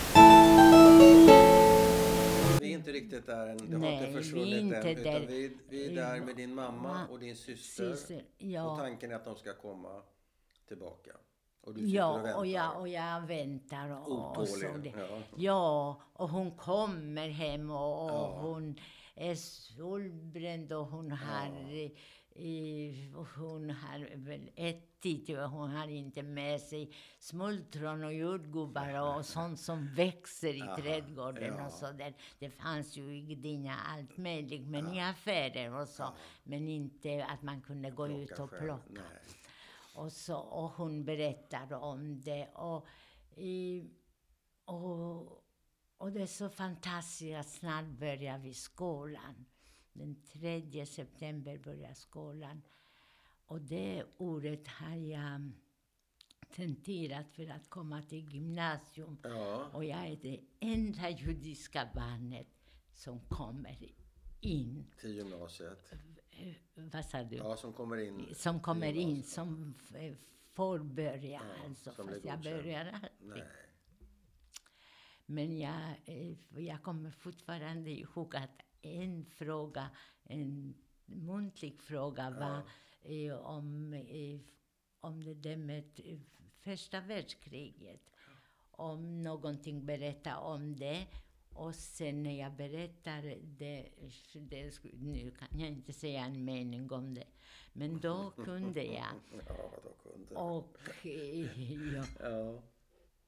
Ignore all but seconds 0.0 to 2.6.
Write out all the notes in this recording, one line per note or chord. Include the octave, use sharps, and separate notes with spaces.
E3 A3 E4 A5
A5
A5
G5
E5
D5
C#5
A#4
A2 F3 C#4 A4
C#3 F3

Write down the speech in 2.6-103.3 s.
vi är inte riktigt där än. Det har Nej, inte vi är försvunnit inte än. Utan där. vi, vi är där med din mamma och din syster. Syster, ja. Och tanken är att de ska komma tillbaka. Och du sitter och Ja, väntar. och jag, och jag väntar. Och, och Otålig, det. ja. ja, och hon kommer hem och, och Ja. hon är solbränd och hon har i, hon har väl ätit, hon har inte med sig smultron och jordgubbar och sånt som växer i trädgården ja. och så där. Det fanns ju i Gdynia allt möjligt, men i affärer och så. Men inte att man kunde gå ut och plocka. Nej. Och, så, och hon berättade om det. Och, i, och, och det är så fantastiskt att snart börjar vi skolan. Den 3 september börjar skolan. Och det året har jag tenterat för att komma till gymnasium. Ja. Och jag är det enda judiska barnet som kommer in. Till gymnasiet. Eh, Vad sa du? Ja, som kommer in. som kommer in, som får börja. Ja, alltså, som fast jag börjar aldrig. Nej. Men jag, eh, jag kommer fortfarande ihåg att en fråga, en muntlig fråga var eh, om, eh, om det där med eh, första världskriget. Om någonting, berätta om det. Och sen när jag berättar det, det, nu kan jag inte säga en mening om det, men då kunde jag. Ja, då kunde. Och, ja, Ja.